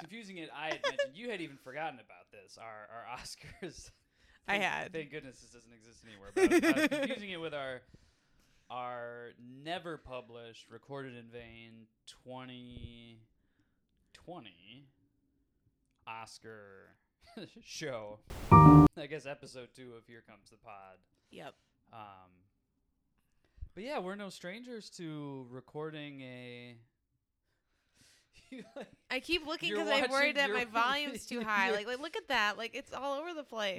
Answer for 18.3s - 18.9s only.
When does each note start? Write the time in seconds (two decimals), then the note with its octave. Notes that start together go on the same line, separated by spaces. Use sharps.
18.52 D#2 A#5 D6
18.66 D3